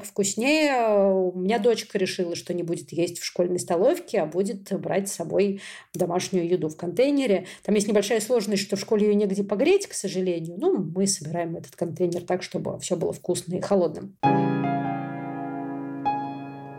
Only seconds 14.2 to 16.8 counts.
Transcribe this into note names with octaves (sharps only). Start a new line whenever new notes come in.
C#3 E3 G3 G#5
F5
G5
G#5